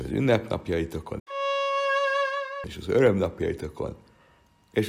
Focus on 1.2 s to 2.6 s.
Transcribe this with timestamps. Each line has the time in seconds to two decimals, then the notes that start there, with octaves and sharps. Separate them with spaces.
1.32 C#5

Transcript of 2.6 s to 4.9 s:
és az örömnapjaitokon, és